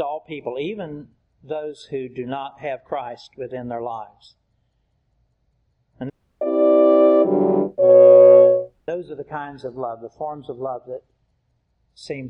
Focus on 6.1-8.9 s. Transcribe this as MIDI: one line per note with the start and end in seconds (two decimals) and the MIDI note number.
6.42 7.22 60
6.42 7.22 64
6.42 7.22 67
6.42 7.22 74
7.25 7.61 40
7.25 7.61 43
7.25 7.61 50
7.25 7.61 54
7.25 7.61 55
7.78 8.61 47
7.78 8.61 73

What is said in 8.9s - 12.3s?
those are the kinds of love, the forms of love that seem